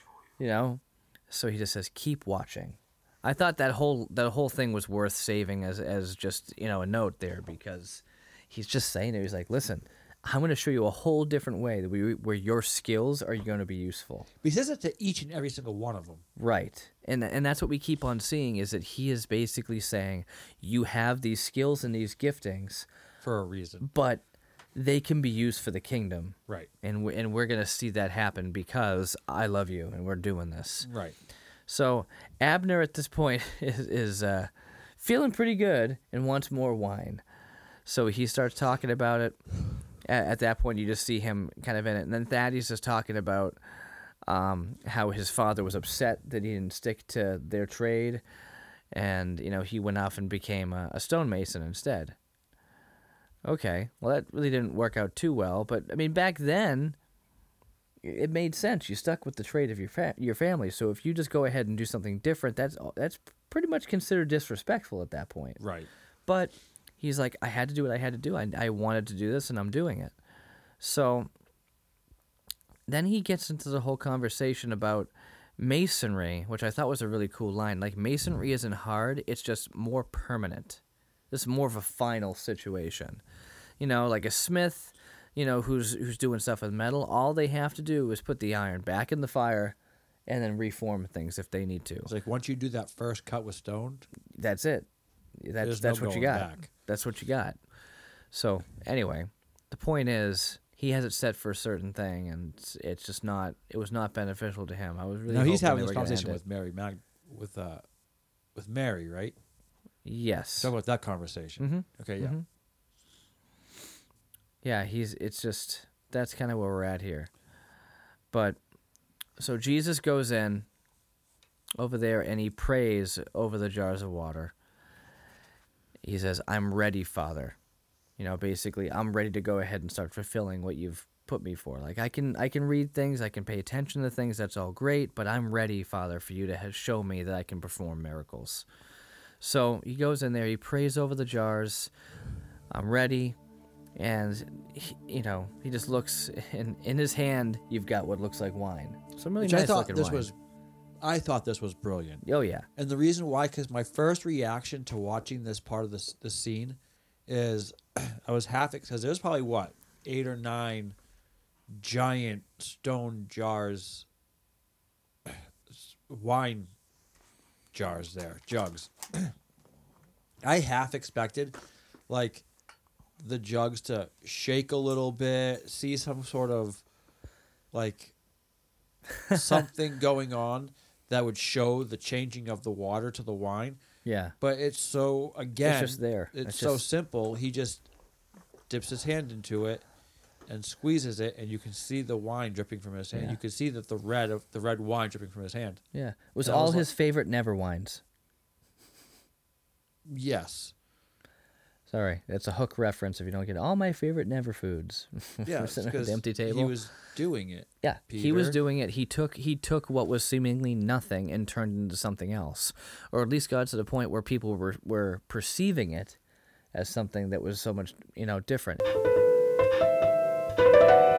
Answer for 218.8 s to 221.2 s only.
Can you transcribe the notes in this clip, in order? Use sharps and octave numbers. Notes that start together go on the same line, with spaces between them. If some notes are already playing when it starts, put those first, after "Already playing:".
Already playing: C5
A4
B4
B4
C5
E5
E5
B4
C5
D5
E5
F#5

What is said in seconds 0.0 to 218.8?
You know? So he just says, "Keep watching." I thought that whole that whole thing was worth saving as as just you know a note there because he's just saying it. He's like, listen, I'm going to show you a whole different way that we, where your skills are going to be useful. He says it to each and every single one of them. Right. And and that's what we keep on seeing is that he is basically saying you have these skills and these giftings, for a reason. but they can be used for the kingdom. Right. And we, and we're going to see that happen because I love you and we're doing this. Right. So Abner at this point is, is uh, feeling pretty good and wants more wine. So he starts talking about it. At, at that point, you just see him kind of in it. And then Thaddeus is talking about um, how his father was upset that he didn't stick to their trade. And, you know, he went off and became a, a stonemason instead. Okay, well, that really didn't work out too well. But, I mean, back then, it made sense. You stuck with the trade of your fa- your family. So if you just go ahead and do something different, that's that's pretty much considered disrespectful at that point. Right. But he's like, I had to do what I had to do. I I wanted to do this, and I'm doing it. So then he gets into the whole conversation about masonry, which I thought was a really cool line. Like masonry isn't hard; it's just more permanent. It's more of a final situation. You know, like a smith, you know, who's who's doing stuff with metal. All they have to do is put the iron back in the fire, and then reform things if they need to. It's like once you do that first cut with stone, That's it. That's There's that's no what you got. back. That's what you got. So anyway, the point is he has it set for a certain thing, and it's, it's just not. It was not beneficial to him. I was really. No, he's having this conversation with Mary Mag, with uh, with Mary, right? Yes. Talk about that conversation. Mhm. Okay, yeah. Mhm. Yeah, he's. It's just that's kind of where we're at here. But so Jesus goes in over there and he prays over the jars of water. He says, "I'm ready, Father." You know, basically, I'm ready to go ahead and start fulfilling what you've put me for. Like I can, I can read things, I can pay attention to things. That's all great, but I'm ready, Father, for you to show me that I can perform miracles. So he goes in there, he prays over the jars. I'm ready. and he, you know he just looks and in his hand. You've got what looks like wine. Some really Which nice I thought looking this wine. was, I thought this was brilliant. Oh yeah, And the reason why, because my first reaction to watching this part of this the scene, is I was half because there's probably what eight or nine giant stone jars, wine jars there, jugs. I half expected, like, the jugs to shake a little bit, see some sort of, like, something going on that would show the changing of the water to the wine. yeah. But it's so again, it's just there. It's, It's so just- simple. He just dips his hand into it and squeezes it, and you can see the wine dripping from his hand. Yeah. You can see that the red of the red wine dripping from his hand. Yeah, it was That all was like- his favorite never wines. Yes. Sorry, that's a hook reference. If you don't get it. all my favorite never foods. Yeah. Sitting at the empty table. He was doing it. yeah, he was doing it. He took he took what was seemingly nothing and turned it into something else, or at least got to the point where people were were perceiving it as something that was so much you know different.